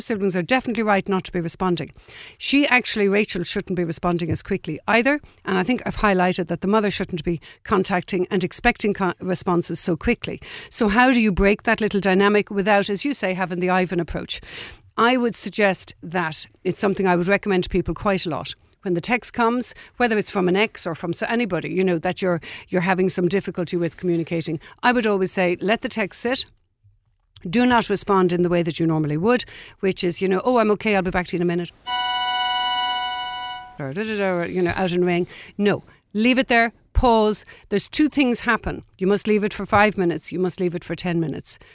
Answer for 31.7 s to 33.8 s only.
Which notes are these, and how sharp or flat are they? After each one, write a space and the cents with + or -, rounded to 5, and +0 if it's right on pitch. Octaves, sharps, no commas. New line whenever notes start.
F#5 +0 B5 -10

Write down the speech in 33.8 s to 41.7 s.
or you know, out and ring. No, leave it there. Pause. There's two things happen. You must leave it for five minutes. You must leave it for ten minutes.